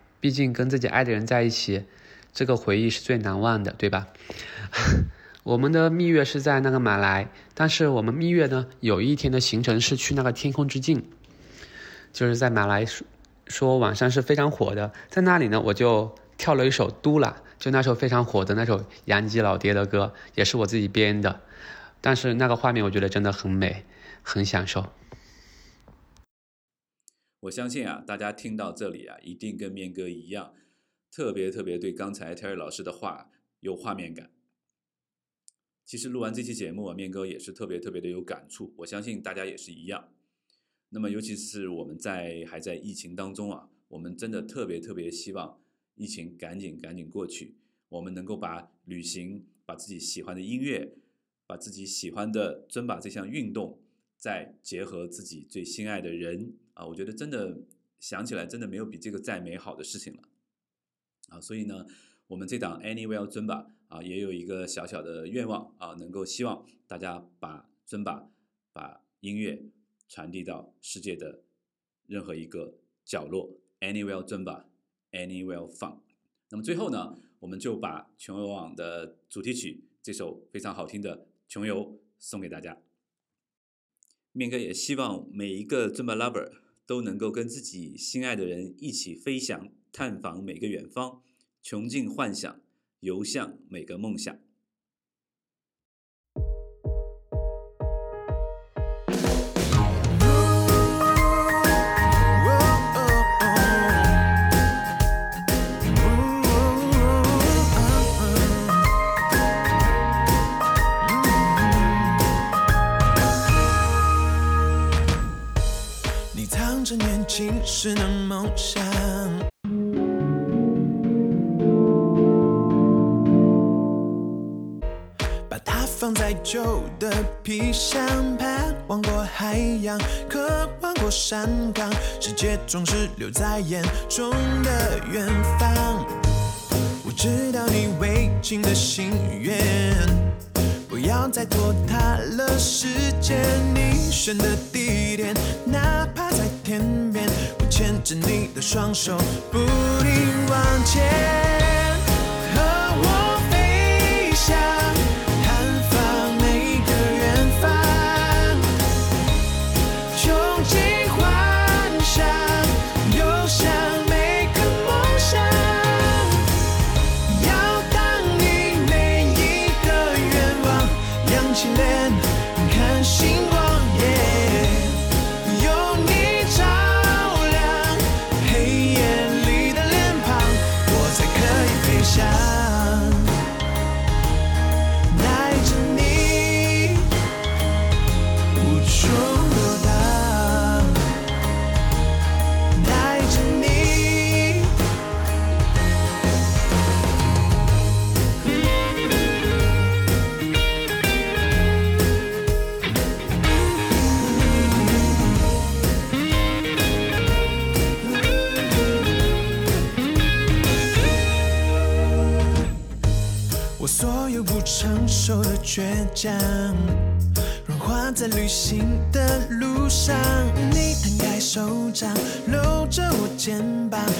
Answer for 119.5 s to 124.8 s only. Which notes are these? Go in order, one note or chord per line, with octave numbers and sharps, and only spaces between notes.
G#3
C#4 F#4
D3
F#3 A#3
D3
F#3 A#3
E3
A3 D4 F4 A4
E3
A3 D4 F4 A4
A#2
F3 A3 D4 F4
A#2
F3 A3 D4 F4